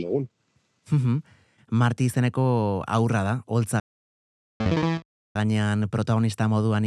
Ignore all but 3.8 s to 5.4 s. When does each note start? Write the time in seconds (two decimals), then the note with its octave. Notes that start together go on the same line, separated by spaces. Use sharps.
4.60 A2
4.66 F#2
4.71 E3
4.77 D#3
4.82 E3